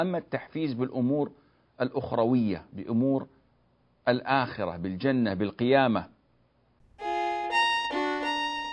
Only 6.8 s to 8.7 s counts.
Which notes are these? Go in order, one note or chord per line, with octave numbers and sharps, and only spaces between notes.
F4 G#4
A#5
D4 F#4
A#5